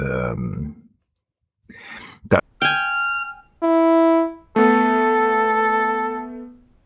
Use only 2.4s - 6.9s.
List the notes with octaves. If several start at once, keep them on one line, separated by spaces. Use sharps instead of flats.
G5 G#5 F6
E4
A3 B3 A4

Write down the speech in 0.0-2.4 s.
ähm, da